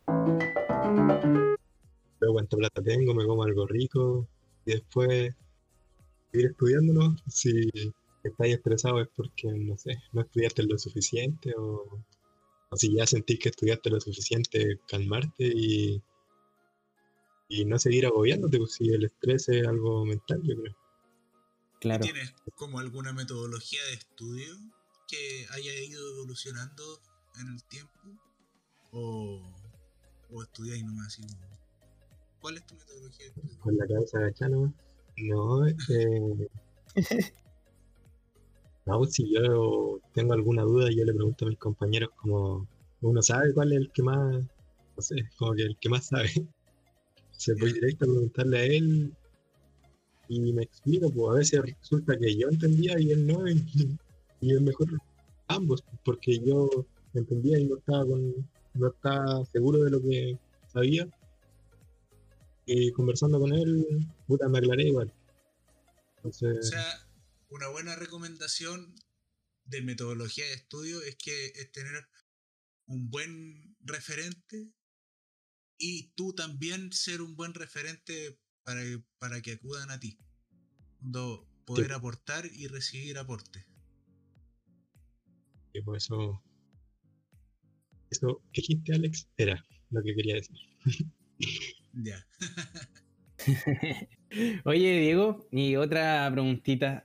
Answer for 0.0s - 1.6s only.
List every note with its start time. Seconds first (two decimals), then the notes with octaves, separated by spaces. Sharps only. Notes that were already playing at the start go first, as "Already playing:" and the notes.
0.08 A1
0.26 E3
0.40 B6
0.56 D5
0.69 C2
0.84 G#3
0.97 D2
1.09 D5
1.23 D3
1.35 G#4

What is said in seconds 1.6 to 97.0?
veo cuánta plata tengo, me como algo rico y después seguir estudiándolo. Si estáis estresado es porque, no sé, no estudiaste lo suficiente o, si ya sentís que estudiaste lo suficiente, calmarte y, y no seguir agobiándote, pues si el estrés es algo mental, yo creo. Claro. ¿Tienes como alguna metodología de estudio que haya ido evolucionando en el tiempo? ¿O, o estudiáis nomás así ¿Cuál es tu metodología? Con la cabeza agachada nomás. No, eh... no, si yo tengo alguna duda, yo le pregunto a mis compañeros como uno sabe cuál es el que más, no sé, como que el que más sabe. Se voy directo a preguntarle a él y me explico, pues a veces resulta que yo entendía y él no, y, es mejor ambos, porque yo entendía y no estaba con, no estaba seguro de lo que sabía y conversando con él, puta, me aclaré igual. Sea, una buena recomendación de metodología de estudio es que es tener un buen referente y tú también ser un buen referente para, para que acudan a ti. poder aportar y recibir aporte. Y por eso Eso que dijiste, Alex, era lo que quería decir. Ya. Oye, Diego, y otra preguntita.